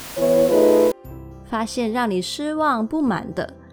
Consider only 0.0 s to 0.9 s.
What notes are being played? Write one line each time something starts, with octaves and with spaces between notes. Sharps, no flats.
E3 B3 E4 C#5
A3 D#4 F4 G#4 B4